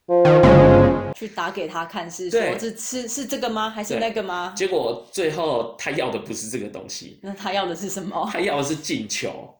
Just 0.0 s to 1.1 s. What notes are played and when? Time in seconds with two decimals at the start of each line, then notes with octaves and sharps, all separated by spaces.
0.10 F3
0.25 D#3
0.43 G1 C#3 G#3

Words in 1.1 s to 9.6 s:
去打给他看是说是是是这个吗？还是那个吗？结果最后他要的不是这个东西。那他要的是什么？他要的是进球。